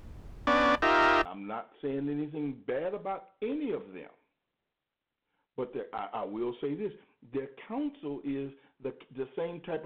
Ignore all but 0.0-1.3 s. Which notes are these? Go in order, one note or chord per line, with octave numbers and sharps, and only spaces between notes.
B3 C#4 D4 D5
D#4 F4 G4 A#4 E5